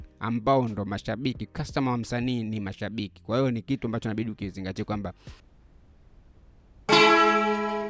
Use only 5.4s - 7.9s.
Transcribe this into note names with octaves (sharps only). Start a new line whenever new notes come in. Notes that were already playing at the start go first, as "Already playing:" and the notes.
G#3 E4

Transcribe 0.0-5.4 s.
ambao ndo mashabiki. Customer wa msanii ni mashabiki. Kwa hiyo ni kitu ambacho inabidi ukizingatia kwamba